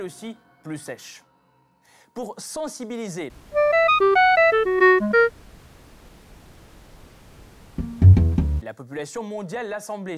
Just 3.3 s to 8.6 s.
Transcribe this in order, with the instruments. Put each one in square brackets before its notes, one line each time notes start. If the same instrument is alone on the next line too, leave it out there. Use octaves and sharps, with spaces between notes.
[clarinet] D5
E5
D#6
G4
F#5
E5
A4
F#4
F#4
G#3
A#4
[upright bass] A#3
F#2
E2
D2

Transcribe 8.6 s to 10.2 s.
la population mondiale, l'Assemblée